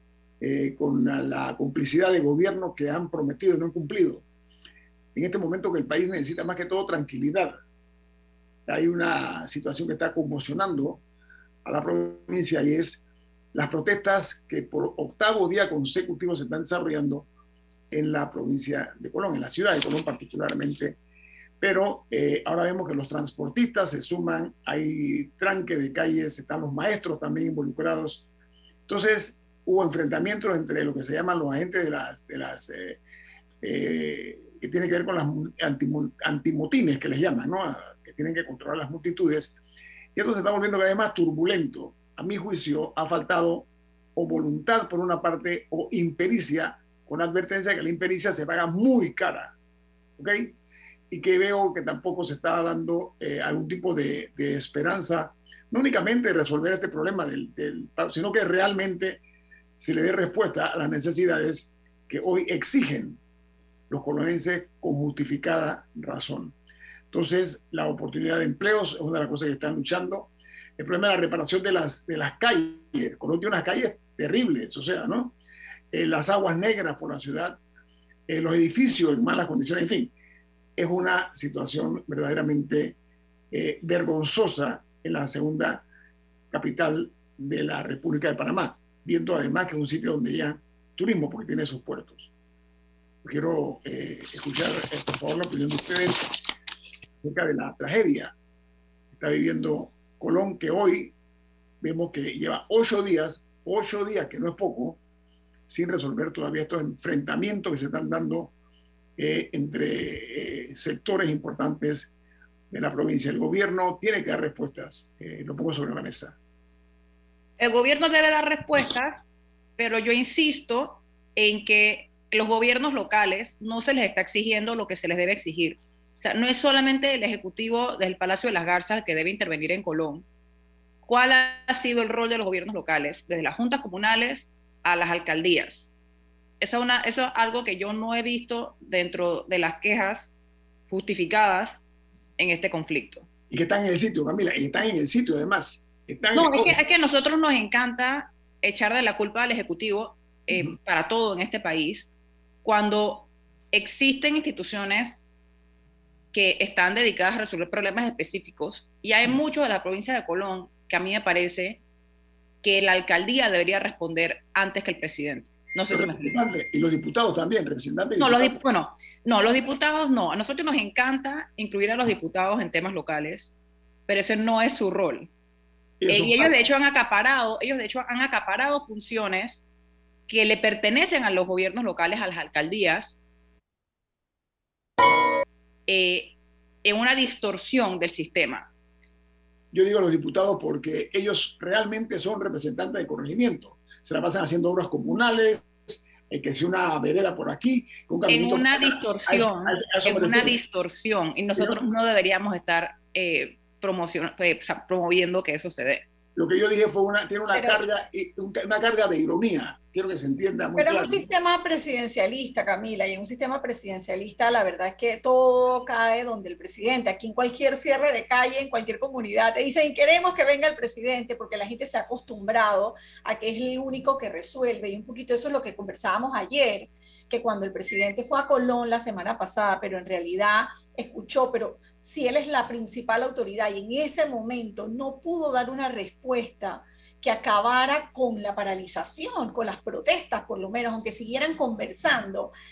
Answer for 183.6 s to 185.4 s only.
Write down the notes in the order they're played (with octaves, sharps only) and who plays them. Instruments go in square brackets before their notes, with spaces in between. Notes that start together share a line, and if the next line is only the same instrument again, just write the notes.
[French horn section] B3 D#4 C#5 [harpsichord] A#4 C#6 [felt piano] B5